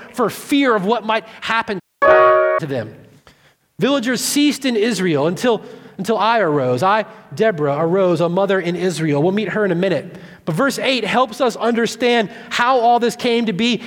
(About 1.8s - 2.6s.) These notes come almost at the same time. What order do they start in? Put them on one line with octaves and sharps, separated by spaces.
C#5 D#5 F#4 A#4